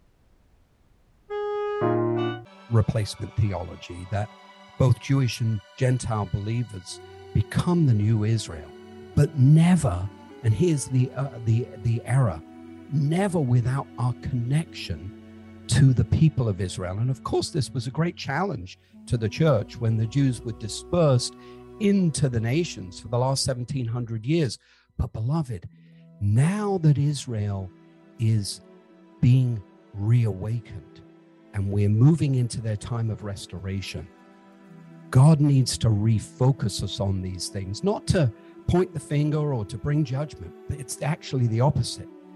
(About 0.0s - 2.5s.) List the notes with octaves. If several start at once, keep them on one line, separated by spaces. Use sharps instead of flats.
G#4
A#2 D#4 F4
D4 F#5